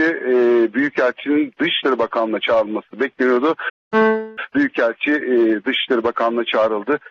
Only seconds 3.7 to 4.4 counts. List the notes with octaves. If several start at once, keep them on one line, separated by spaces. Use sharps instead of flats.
A3